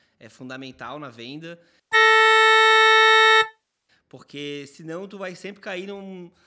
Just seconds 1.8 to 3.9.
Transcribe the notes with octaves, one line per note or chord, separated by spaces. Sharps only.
A4 A#6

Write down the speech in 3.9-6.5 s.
porque senão tu vai sempre cair num,